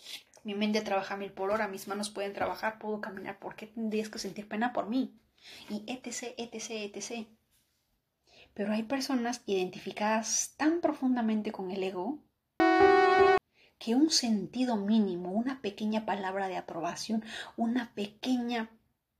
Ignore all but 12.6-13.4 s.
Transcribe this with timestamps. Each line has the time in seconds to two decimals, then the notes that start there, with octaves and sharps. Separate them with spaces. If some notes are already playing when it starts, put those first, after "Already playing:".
Already playing: E4 F#4
12.80 G4
13.19 G4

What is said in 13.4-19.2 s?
que un sentido mínimo, una pequeña palabra de aprobación, una pequeña